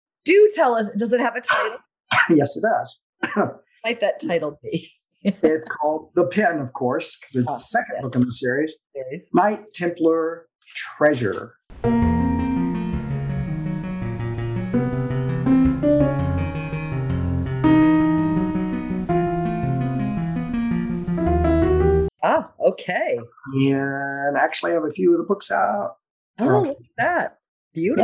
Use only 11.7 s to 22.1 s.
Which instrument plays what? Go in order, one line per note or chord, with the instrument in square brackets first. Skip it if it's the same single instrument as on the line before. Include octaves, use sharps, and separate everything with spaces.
[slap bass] B2 [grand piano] A#3
[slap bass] E2
C4
C4
F3
A3
C#2
C#3
F#3
D#3
F#3
F#3
A#2
A#2
A#2
F#3
[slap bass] C3 [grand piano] B3
[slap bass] C3
C3
E3
[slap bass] E3 [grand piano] C4
[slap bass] C#2
[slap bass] C#3 [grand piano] D4
[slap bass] C#3 [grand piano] C#4
[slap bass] F2
D#3
D#3
D#3
C3
F2
C3
C3
[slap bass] E3 [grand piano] D#4
[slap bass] E3
E3
G2
F#3
F#3
B3
F#3
[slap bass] E3 [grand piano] F4
[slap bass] E3
A3
C3
B3
G#3
E3
B3
A#3
F3
F3
F3
[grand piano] E4
[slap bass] D#2 [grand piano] F4
[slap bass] D#2 [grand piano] E4
[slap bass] D#2 [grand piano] F#4
[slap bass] E3 [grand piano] G4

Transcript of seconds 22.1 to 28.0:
Ah, okay. And actually, I have a few of the books out. Oh, look at that. Beautiful.